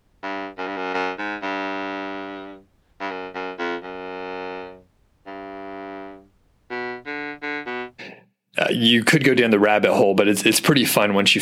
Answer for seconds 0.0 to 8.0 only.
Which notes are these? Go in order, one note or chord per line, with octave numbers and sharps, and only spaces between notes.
G2
F#2
G2
F#2
F#2
G#2
G2
G2
F#2
F#2
F2
F#2
G2
B2
D3
D3
B2